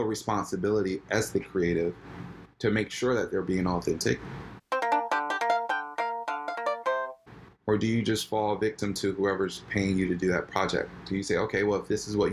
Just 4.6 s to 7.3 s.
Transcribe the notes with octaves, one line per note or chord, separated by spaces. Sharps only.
C4
A#3
D4
D3 G4
G4
A#3
F5
D3 G5
A#3 F5
D3 F5
F5
A#3
D5
C3 C5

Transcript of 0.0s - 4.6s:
responsibility as the creative to make sure that they're being authentic?